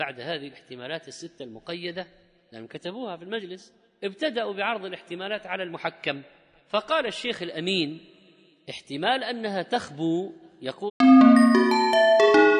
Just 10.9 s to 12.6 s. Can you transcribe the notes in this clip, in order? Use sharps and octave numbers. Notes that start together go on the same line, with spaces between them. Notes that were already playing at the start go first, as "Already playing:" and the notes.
C4
A#3
A#6
F#4
A5
E5
G#4
D#4